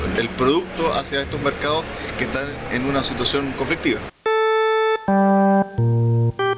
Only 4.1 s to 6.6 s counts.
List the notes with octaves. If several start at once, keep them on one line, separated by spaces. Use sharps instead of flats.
A4
G3
A#2
G4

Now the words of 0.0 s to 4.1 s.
el producto hacia estos mercados que están en una situación conflictiva.